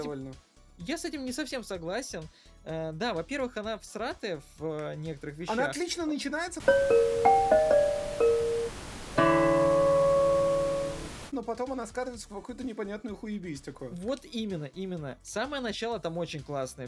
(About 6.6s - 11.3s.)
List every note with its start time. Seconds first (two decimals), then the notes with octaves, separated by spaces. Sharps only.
6.68 C#5
6.90 A#4
7.25 G5
7.51 D#5
7.71 D5
8.20 A#4
9.18 D3 E3 E4 C#5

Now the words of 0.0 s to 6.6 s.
довольно. Я с этим не совсем согласен. Э, да, во-первых, она всратая в э, некоторых вещах. Она отлично начинается,